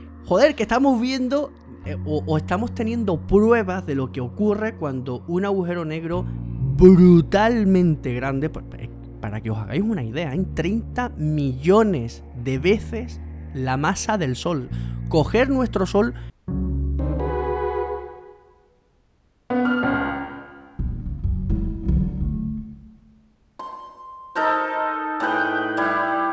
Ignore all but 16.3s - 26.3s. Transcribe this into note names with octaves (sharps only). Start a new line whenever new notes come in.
C#2 C#3 F#3
D3 D#3 C4
F#4 G#4 B4
B3
F6
C#2
A#1
C#3
F#2
G#3 E4
D3 F#3
A3
C6
D#4 A4 A#4 C5
A2 G#4 B4 G5
G3 E4